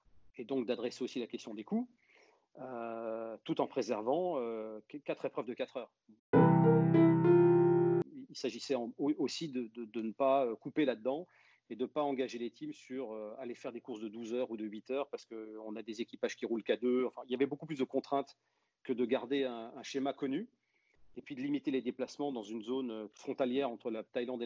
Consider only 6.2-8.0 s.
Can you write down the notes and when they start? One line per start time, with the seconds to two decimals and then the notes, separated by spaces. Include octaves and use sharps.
6.33 C3 E3 G3 B4
6.64 A#4
6.94 E4
7.24 F4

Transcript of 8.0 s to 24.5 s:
Il s'agissait aussi de, ne pas couper là-dedans et de ne pas engager les teams sur euh, aller faire des courses de 12 heures ou de 8 heures parce qu'on a des équipages qui roulent qu'à deux. Enfin, il y avait beaucoup plus de contraintes que de garder un schéma connu et puis de limiter les déplacements dans une zone euh, frontalière entre la Thaïlande et